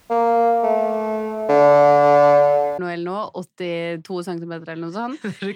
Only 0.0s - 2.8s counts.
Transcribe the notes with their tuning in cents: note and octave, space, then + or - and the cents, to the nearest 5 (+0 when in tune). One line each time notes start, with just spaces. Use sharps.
A#3 -5
A3 -25
D3 -20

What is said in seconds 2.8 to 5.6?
Noel nå? 82 cm eller noe sånt? Du